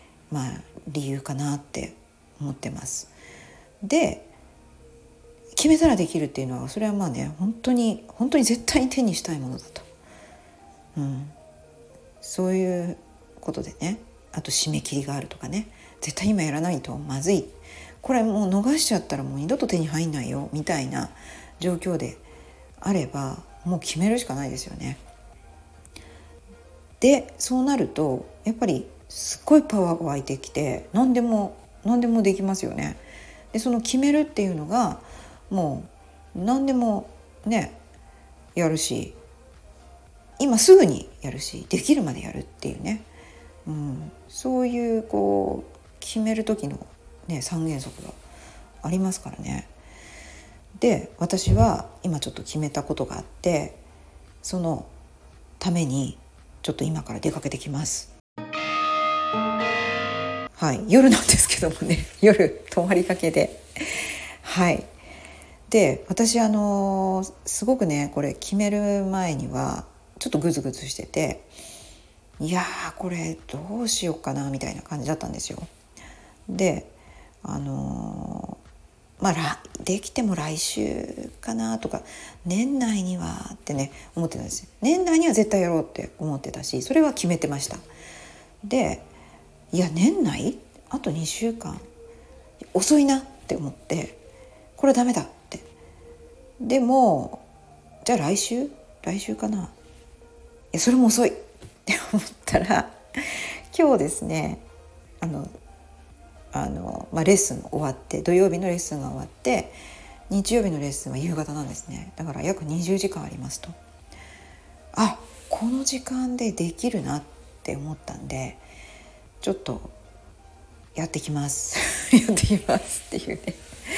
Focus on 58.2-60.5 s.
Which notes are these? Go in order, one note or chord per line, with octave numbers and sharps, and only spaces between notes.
D#4
D#5 F5 D#6
A3
A#3 C4 D#5 B6 F7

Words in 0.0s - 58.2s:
まあ、理由かなって思ってます。で決めたらできるっていうのはそれはまあね本当に本当に絶対に手にしたいものだと、うん、そういうことでね。あと締め切りがあるとかね。絶対今やらないとまずい。これもう逃しちゃったらもう二度と手に入んないよみたいな状況であればもう決めるしかないですよね。でそうなるとやっぱりすっごいパワーが湧いてきて何でも何でもできますよね。でその決めるっていうのがもう何でもねやるし今すぐにやるしできるまでやるっていうね、うん、そういうこう決める時のね、三原則がありますからね。で私は今ちょっと決めたことがあってそのためにちょっと今から出かけてきます。